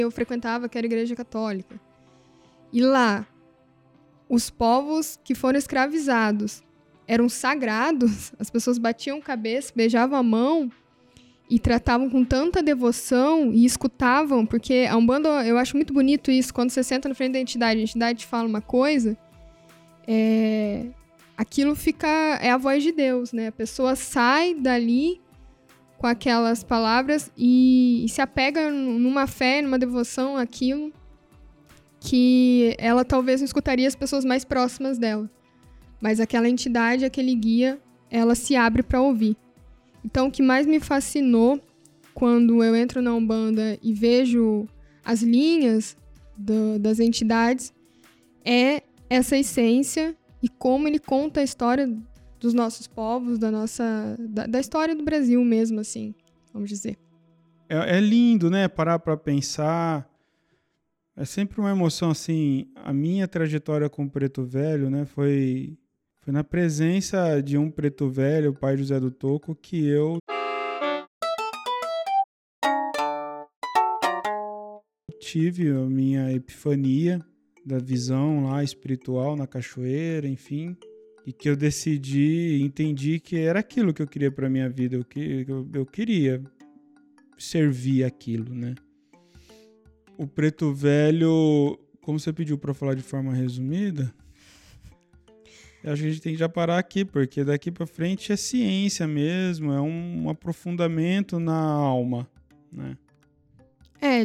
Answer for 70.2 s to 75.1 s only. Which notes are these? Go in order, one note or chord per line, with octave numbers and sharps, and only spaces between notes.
C4 E4 G4 G#4 F5
F#3 C#4 D4
E5
A4
D#6
B4
E5
G5
C#4 D#4 A#5
D3 D5
B5
F#4 A4
F#3 F4 D5 A#5
G#3